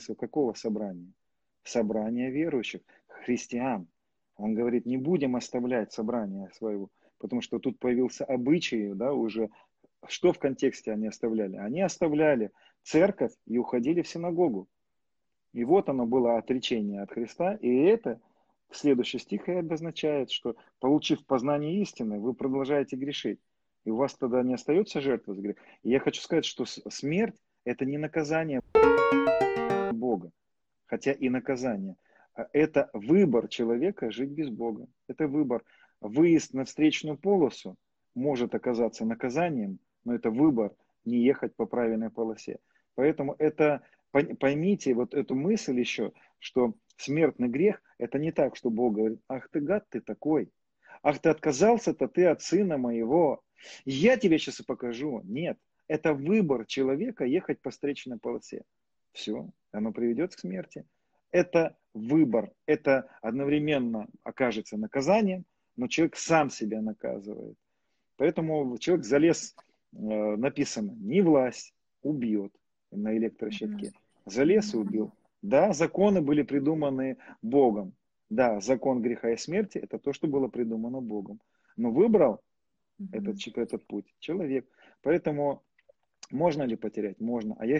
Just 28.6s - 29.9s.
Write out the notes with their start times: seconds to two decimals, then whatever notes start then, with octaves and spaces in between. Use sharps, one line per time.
28.75 A4
28.83 C#4 A#4
28.97 C#5
29.12 C#4
29.27 E5
29.41 G4
29.56 A#3
29.70 G3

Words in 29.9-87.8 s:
Бога, хотя и наказание– это выбор человека жить без Бога. Это выбор. Выезд на встречную полосу может оказаться наказанием, но это выбор не ехать по правильной полосе. Поэтому это, поймите вот эту мысль еще, что смертный грех, это не так, что Бог говорит, ах ты гад, ты такой, ах ты отказался-то ты от сына моего, я тебе сейчас и покажу. Нет, это выбор человека ехать по встречной полосе. Все, оно приведет к смерти. Это выбор, это одновременно окажется наказанием, но человек сам себя наказывает. Поэтому человек залез, э, написано, не власть, убьет на электрощитке. Залез и убил. Да, законы были придуманы Богом. Да, закон греха и смерти– это то, что было придумано Богом. Но выбрал этот, этот путь человек. Поэтому можно ли потерять? Можно. А я